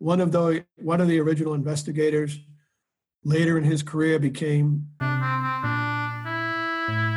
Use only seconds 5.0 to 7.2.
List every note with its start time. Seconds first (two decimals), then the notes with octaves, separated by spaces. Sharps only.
5.01 C3 D4
5.21 C4
5.42 C4
5.63 A#2 D4
6.26 E4
6.88 A2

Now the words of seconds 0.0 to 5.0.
one of the one of the original investigators. Later in his career, became